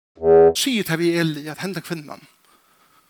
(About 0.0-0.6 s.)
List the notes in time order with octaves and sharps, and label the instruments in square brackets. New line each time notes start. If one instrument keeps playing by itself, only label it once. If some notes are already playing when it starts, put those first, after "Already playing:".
[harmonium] E2